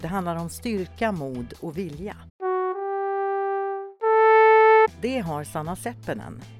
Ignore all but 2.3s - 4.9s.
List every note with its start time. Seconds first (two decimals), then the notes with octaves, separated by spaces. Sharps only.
2.42 F#4
2.74 G4
4.04 A4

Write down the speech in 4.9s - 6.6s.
Det har Sanna Seppinen